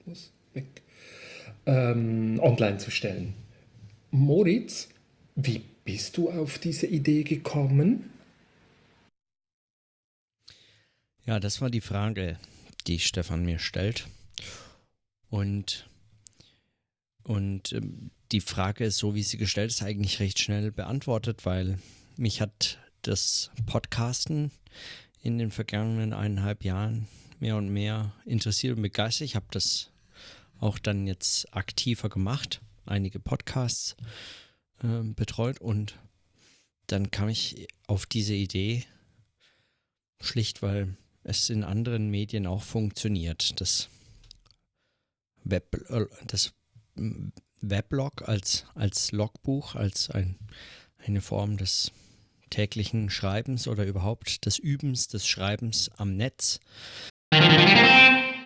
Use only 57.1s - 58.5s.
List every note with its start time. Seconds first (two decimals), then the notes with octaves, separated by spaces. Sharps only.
57.32 D#3
57.41 F3
57.49 D#3
57.58 F3
57.66 G3
57.75 A#3
57.83 C4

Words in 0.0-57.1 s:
muss weg, ähm, online zu stellen. Moritz, wie bist du auf diese Idee gekommen? Ja, das war die Frage, die Stefan mir stellt. Und, und ähm, die Frage ist, so wie sie gestellt ist, eigentlich recht schnell beantwortet, weil mich hat das Podcasten in den vergangenen eineinhalb Jahren mehr und mehr interessiert und begeistert. Ich habe das auch dann jetzt aktiver gemacht, einige Podcasts äh, betreut und dann kam ich auf diese Idee schlicht, weil es in anderen Medien auch funktioniert. Das Web, äh, das Weblog als, als Logbuch, als ein, eine Form des täglichen Schreibens oder überhaupt des Übens des Schreibens am Netz